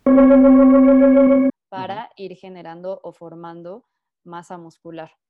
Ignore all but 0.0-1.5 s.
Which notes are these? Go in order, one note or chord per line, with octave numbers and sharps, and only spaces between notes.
C4 C#5